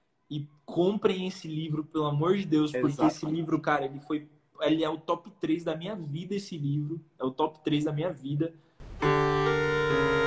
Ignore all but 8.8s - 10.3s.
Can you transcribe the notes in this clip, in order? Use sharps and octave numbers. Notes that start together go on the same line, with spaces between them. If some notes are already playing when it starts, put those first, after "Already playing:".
D3 G4
A#4
C#3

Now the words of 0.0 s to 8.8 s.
e comprem esse livro, pelo amor de Deus, porque Exato. esse livro, cara, ele foi. Ele é o top 3 da minha vida, esse livro. É o top 3 da minha vida.